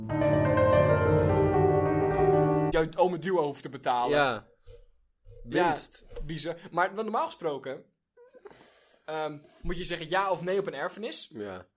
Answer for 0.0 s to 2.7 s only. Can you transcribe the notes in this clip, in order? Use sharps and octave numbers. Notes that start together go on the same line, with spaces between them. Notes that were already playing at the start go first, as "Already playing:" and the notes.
Already playing: A2
D3 D#4
D5
F#2
D5
D3 C5
D3 C5
F#2 D5
D3 A#4
D#3 A4
G2
G4
D#3
G4
D#3 F#4
D#3 D4
D#3 D#4
D#3 G4
G4
D#3 F#4
D#3 D4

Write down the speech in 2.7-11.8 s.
jouw, jouw ome duo hoeft te betalen. Ja. Winst. Bizar. Maar normaal gesproken ehm, moet je zeggen ja of nee op een erfenis. Ja.